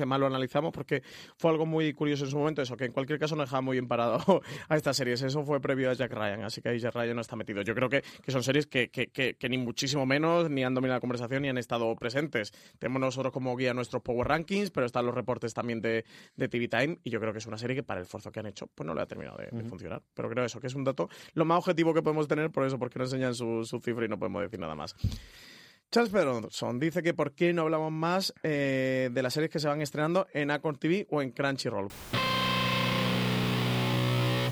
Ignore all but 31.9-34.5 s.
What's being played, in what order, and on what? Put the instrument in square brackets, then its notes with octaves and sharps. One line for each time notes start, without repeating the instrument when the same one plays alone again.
[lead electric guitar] B1 C5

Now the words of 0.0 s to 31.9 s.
además lo analizamos porque fue algo muy curioso en su momento eso, que en cualquier caso no dejaba muy bien parado a estas series. Eso fue previo a Jack Ryan, así que ahí Jack Ryan no está metido. Yo creo que, que son series que, que, que, ni muchísimo menos ni han dominado la conversación ni han estado presentes. Tenemos nosotros como guía nuestros Power Rankings, pero están los reportes también de, de TV Time y yo creo que es una serie que para el esfuerzo que han hecho pues no le ha terminado de, de funcionar. Pero creo eso, que es un dato lo más objetivo que podemos tener por eso, porque no enseñan su, su cifra y no podemos decir nada más. Charles Peterson dice que por qué no hablamos más eh, de las series que se van estrenando en Acorn TV o en Crunchyroll.